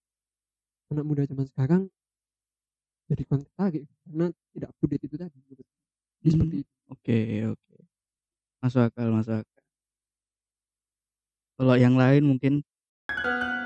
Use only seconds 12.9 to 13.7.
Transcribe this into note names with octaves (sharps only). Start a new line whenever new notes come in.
G#6
F#6
B3 F6
F#6